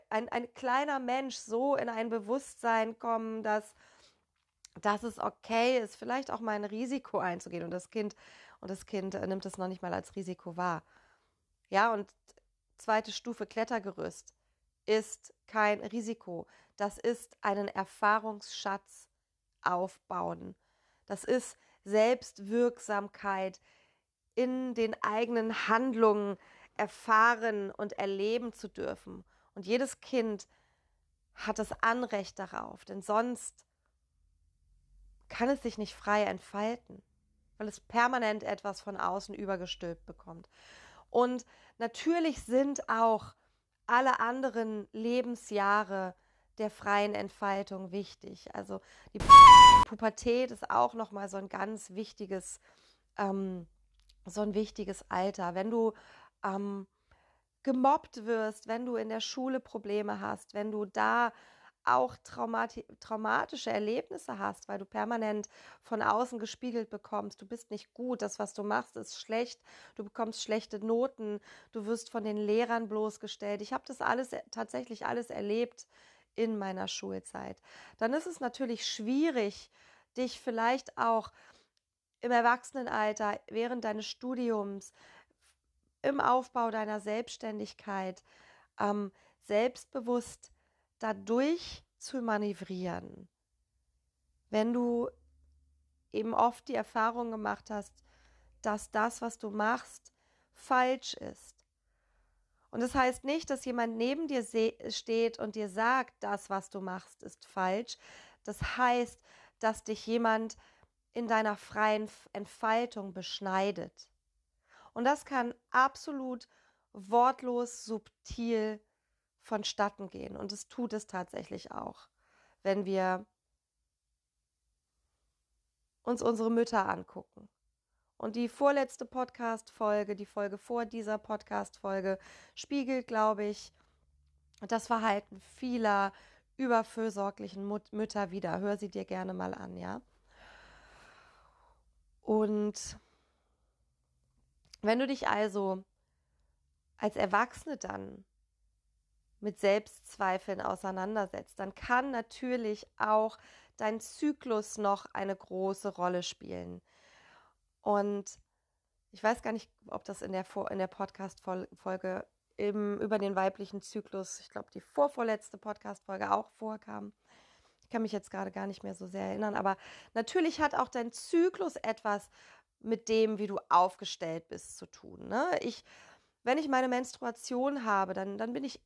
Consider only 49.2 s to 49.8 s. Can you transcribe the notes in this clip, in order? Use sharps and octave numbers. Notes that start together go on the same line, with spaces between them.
C#6
B5